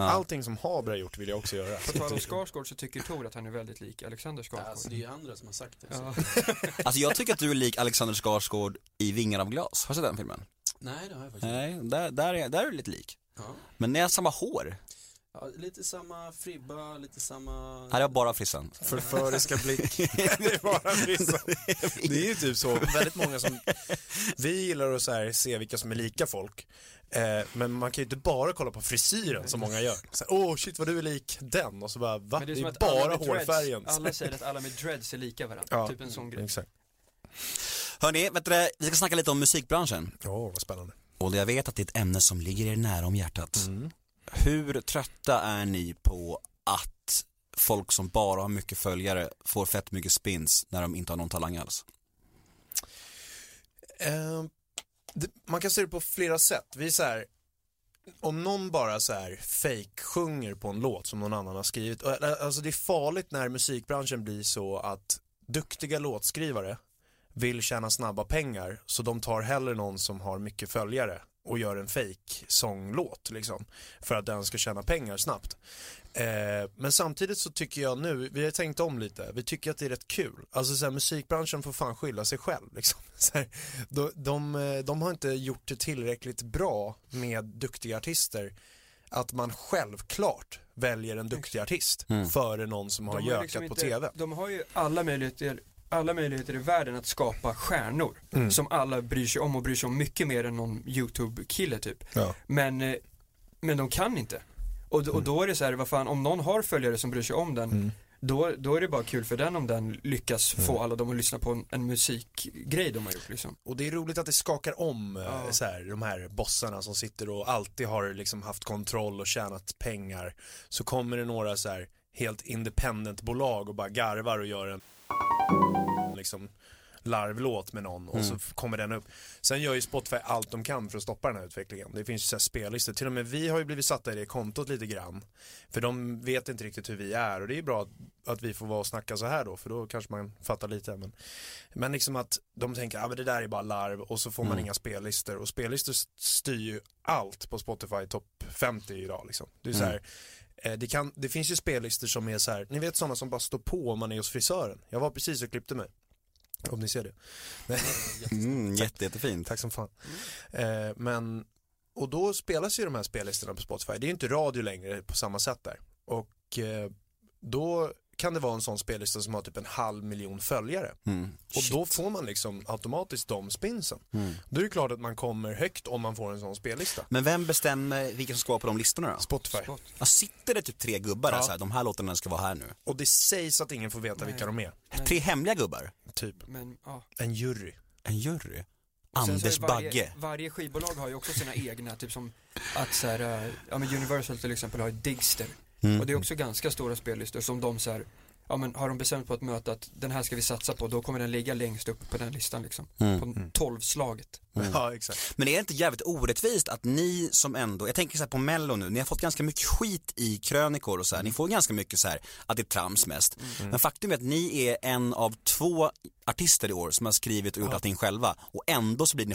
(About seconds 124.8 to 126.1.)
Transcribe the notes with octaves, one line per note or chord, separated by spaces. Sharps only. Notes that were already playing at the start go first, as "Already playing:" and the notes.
C#6
C#6
A#5
G5
F#2 E3 G3 C#4 C#6
B5
G5
A#5
F#5